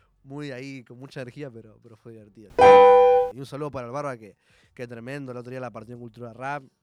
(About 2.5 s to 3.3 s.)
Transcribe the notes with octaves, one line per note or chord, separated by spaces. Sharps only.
B4 G5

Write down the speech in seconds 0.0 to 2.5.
muy ahí, con mucha energía, pero, pero fue divertido.